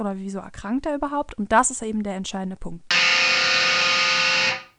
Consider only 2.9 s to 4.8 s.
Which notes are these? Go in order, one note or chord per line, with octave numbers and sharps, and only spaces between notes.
F3 B3